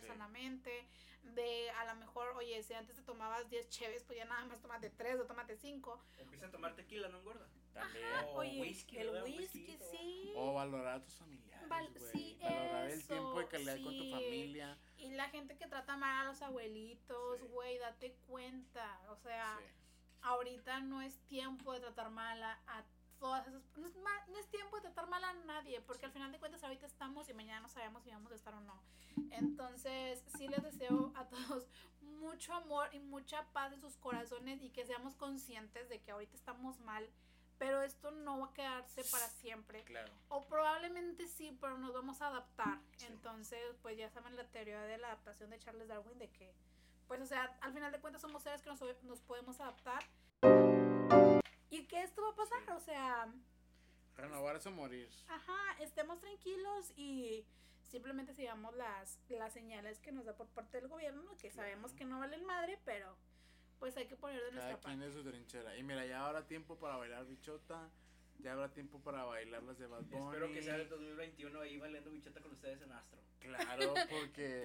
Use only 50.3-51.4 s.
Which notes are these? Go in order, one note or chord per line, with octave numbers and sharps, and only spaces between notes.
B2 G3 D4 C5 D#5
B2 G3 D4 D5 F5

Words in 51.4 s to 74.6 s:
y que esto va a pasar. Sí. O sea, Renovarse o morir. ajá, estemos tranquilos y simplemente sigamos las, las señales que nos da por parte del gobierno, que Claro. sabemos que no valen madre, pero pues hay que poner de Cada nuestra quien parte. de su trinchera. Y mira, ya habrá tiempo para bailar bichota. Ya habrá tiempo para bailar las de Bad Bunny. Espero que sea el 2021 ahí bailando bichota con ustedes en Astro. Claro, porque.